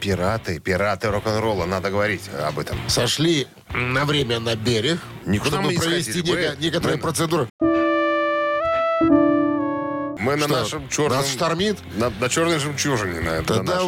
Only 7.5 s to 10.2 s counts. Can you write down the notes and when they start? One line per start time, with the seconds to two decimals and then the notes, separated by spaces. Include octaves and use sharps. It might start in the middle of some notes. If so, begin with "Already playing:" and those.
7.61 E4 D5
8.61 E5
9.01 E4
9.10 D4 D5
9.59 C#5